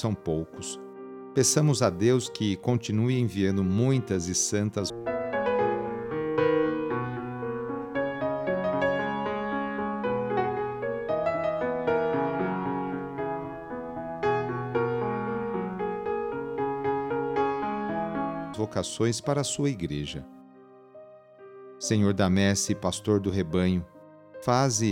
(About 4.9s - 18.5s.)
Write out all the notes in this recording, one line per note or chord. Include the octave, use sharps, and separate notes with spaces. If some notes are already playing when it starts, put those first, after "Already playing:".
Already playing: A#2
B3 E5
G#3 C#5
B4
A#2 G#4
A#3
D#3
D#3 B4
A#3
B2
B2
A#3
C#4
C#3 C#5
C#3 D#5
F#3 C#5
D#5
C#3
C#5
G#3
G#3
C#4
G#3
B2 B4
B2 G#4
F#4
G#4
B2 G#4
A#3 C#5
E3 D#5
E5
E3
D#5
B3
E3 A#4
C#3
F#3
C#3
C#3
E3 G#4
E3
B3
E3
B2 G#4
B2
B2 A#4
G#3
A#3
F#3
A#3 G#4
A#3 G#4
C#3 A#4
C#3 G#4
C#3 G#4
C#3 A#4
C#4 G#4
G#3
E3
C#4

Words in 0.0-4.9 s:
são poucos. Peçamos a Deus que continue enviando muitas e santas